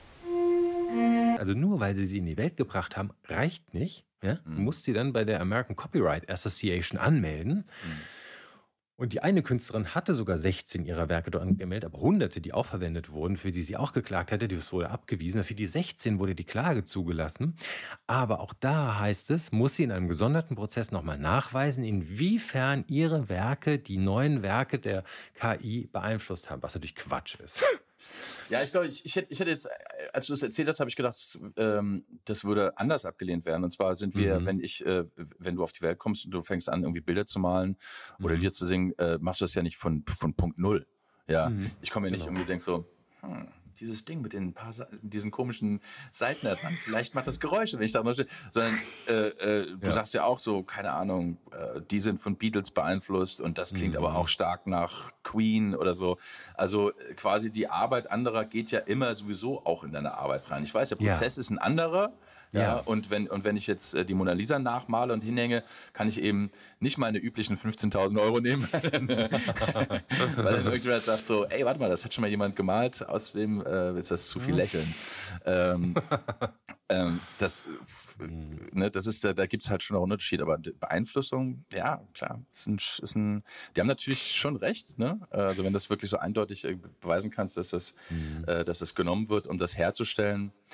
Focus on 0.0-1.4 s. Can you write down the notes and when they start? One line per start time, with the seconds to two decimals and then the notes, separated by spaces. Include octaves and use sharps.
0.22 F4
0.91 A#3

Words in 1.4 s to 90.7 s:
Also nur weil sie sie in die Welt gebracht haben, reicht nicht. Ja? Mhm. Muss sie dann bei der American Copyright Association anmelden. Mhm. Und die eine Künstlerin hatte sogar 16 ihrer Werke dort angemeldet, aber hunderte, die auch verwendet wurden, für die sie auch geklagt hatte, das wurde abgewiesen. Für die 16 wurde die Klage zugelassen. Aber auch da heißt es, muss sie in einem gesonderten Prozess nochmal nachweisen, inwiefern ihre Werke die neuen Werke der KI beeinflusst haben, was natürlich Quatsch ist. Ja, ich glaube, ich, ich, hätte, ich hätte jetzt, als du das erzählt hast, habe ich gedacht, ähm, das würde anders abgelehnt werden. Und zwar sind wir, mhm. wenn ich, äh, wenn du auf die Welt kommst und du fängst an, irgendwie Bilder zu malen mhm. oder Lieder zu singen, äh, machst du das ja nicht von, von Punkt Null. Ja, mhm. ich komme ja nicht genau. irgendwie denk so, hm, dieses Ding mit den paar diesen komischen Seiten. Vielleicht macht das Geräusche, wenn ich da mal stehe. Sondern äh, äh, du ja. sagst ja auch so, keine Ahnung, äh, die sind von Beatles beeinflusst und das klingt mhm. aber auch stark nach Queen oder so. Also äh, quasi die Arbeit anderer geht ja immer sowieso auch in deine Arbeit rein. Ich weiß, der Prozess ja. ist ein anderer. Ja, ja, und wenn, und wenn ich jetzt äh, die Mona Lisa nachmale und hinhänge, kann ich eben nicht meine üblichen 15.000 Euro nehmen. Weil dann irgendjemand sagt so, ey, warte mal, das hat schon mal jemand gemalt, außerdem äh, ist das zu viel hm. Lächeln. ähm, ähm, das, hm. ne, das ist, da, da gibt es halt schon auch einen Unterschied, aber Beeinflussung, ja, klar, ist ein, ist ein, die haben natürlich schon recht, ne? Also wenn das wirklich so eindeutig äh, beweisen kannst, dass das, mhm. äh, dass das genommen wird, um das herzustellen,